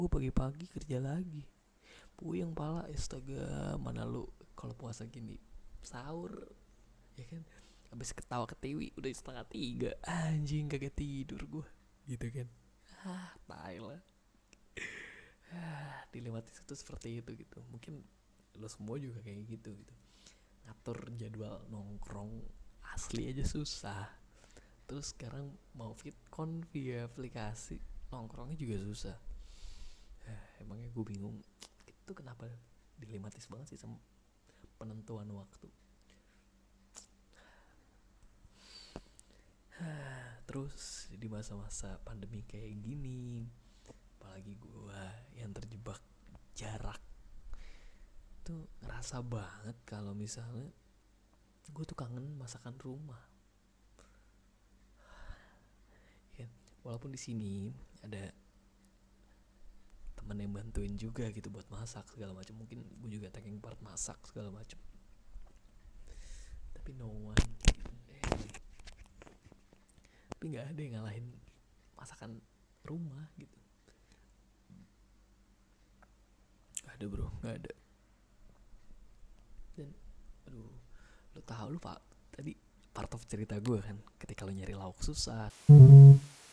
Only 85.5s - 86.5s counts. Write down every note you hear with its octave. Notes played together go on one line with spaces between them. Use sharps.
D3
C3
C#3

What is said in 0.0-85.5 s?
gue pagi-pagi kerja lagi. Puyeng pala astaga mana lu kalau puasa gini? Sahur ya kan? Habis ketawa ketiwi udah setengah tiga. Anjing kagak tidur gue gitu kan? Ah tai lah dilematis itu seperti itu gitu. Mungkin lo semua juga kayak gitu gitu. Ngatur jadwal nongkrong asli aja susah. Terus sekarang mau fit con via aplikasi nongkrongnya juga susah. Emangnya gue bingung. Itu kenapa dilematis banget sih sama penentuan waktu? Terus di masa-masa pandemi kayak gini apalagi gue yang terjebak jarak tuh ngerasa banget kalau misalnya gue tuh kangen masakan rumah. Ya, walaupun di sini ada temen yang bantuin juga gitu buat masak segala macam mungkin gue juga taking part masak segala macam tapi no one gitu. tapi nggak ada yang ngalahin masakan rumah gitu gak ada bro. Nggak ada. Dan aduh lo tahu lu pak tadi part of cerita gue kan ketika lo nyari lauk susah